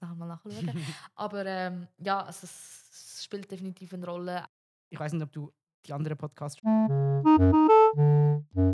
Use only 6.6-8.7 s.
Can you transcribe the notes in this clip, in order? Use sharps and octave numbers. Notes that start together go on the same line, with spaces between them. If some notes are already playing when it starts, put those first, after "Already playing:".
A3
C#3
D#4
F#2
D#4
A4
D3
F#2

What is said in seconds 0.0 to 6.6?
nachher mal nachschauen. Aber ähm, ja, also es spielt definitiv eine Rolle. Ich weiß nicht, ob du die anderen Podcasts